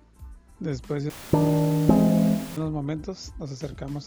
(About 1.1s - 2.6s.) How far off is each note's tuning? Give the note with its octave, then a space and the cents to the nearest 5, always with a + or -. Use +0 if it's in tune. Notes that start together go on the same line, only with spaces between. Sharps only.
D#3 +10 D4 +0
E3 +25 G#3 +20 C4 +0